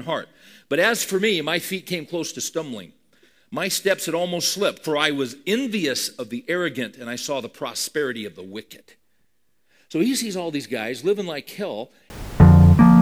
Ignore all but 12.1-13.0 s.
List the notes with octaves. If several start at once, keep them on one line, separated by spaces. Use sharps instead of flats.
F2 D3 F3
F3 A#3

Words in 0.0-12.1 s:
heart. But as for me, my feet came close to stumbling. My steps had almost slipped, for I was envious of the arrogant and I saw the prosperity of the wicked. So he sees all these guys living like hell,